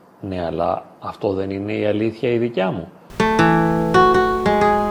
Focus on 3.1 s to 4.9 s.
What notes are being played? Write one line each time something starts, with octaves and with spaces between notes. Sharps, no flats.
A3
E3
F#4
F#4
G#3
G#4